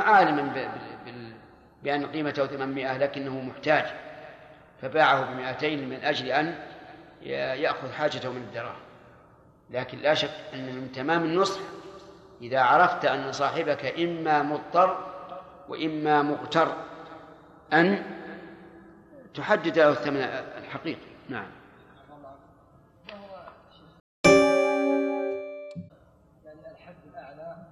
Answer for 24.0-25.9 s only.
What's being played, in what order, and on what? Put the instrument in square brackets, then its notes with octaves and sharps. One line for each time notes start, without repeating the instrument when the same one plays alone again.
[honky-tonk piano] C#4 G4 [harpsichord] D5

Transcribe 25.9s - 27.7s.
يعني الحد الأعلى